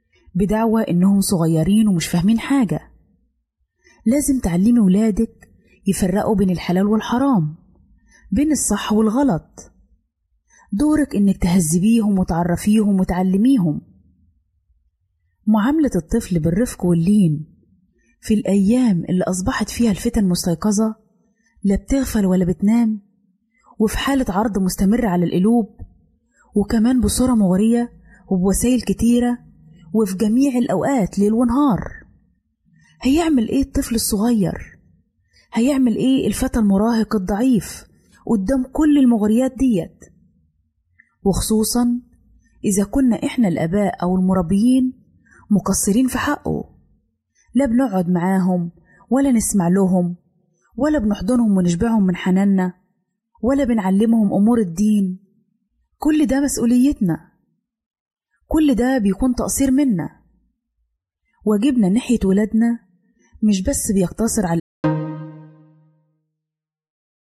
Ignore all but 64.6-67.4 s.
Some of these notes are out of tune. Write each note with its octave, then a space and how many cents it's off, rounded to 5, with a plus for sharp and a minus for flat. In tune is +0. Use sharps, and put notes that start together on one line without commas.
D#3 +0 D#4 +0 C5 +0